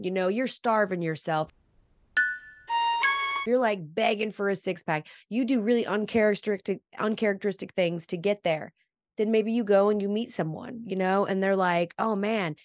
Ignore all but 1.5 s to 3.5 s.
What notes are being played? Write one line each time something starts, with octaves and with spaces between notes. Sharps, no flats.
F#6 A6
A#5
C#6 G#6 C#7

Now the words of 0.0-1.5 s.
You know, you're starving yourself.